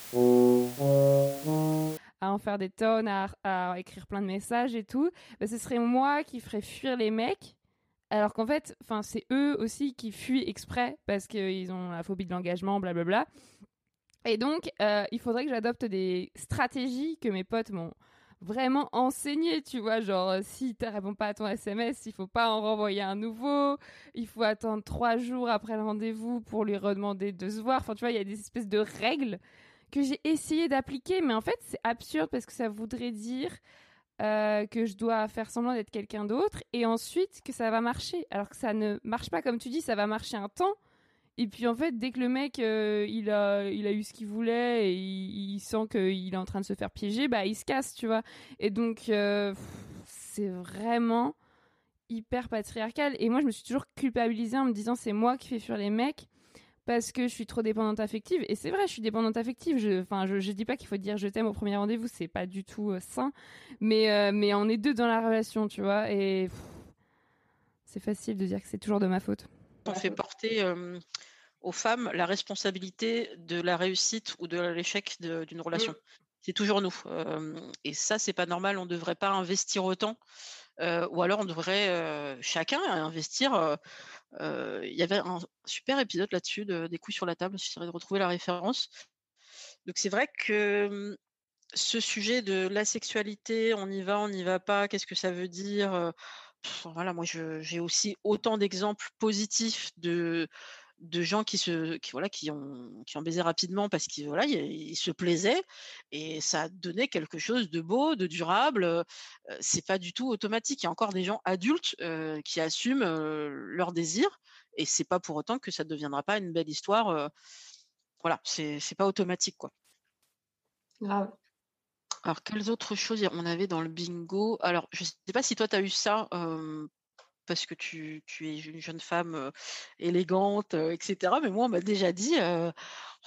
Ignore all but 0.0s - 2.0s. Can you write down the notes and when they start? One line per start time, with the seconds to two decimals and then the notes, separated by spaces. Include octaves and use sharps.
0.14 B2
0.79 C#3
1.45 D#3